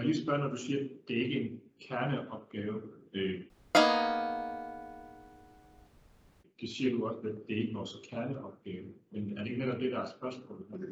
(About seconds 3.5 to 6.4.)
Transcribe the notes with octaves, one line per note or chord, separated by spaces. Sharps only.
A#3 B3 D#4 G#4 F5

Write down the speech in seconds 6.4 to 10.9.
det siger du også, at det er ikke vores kerneopgave, men er det ikke netop det, der er spørgsmålet?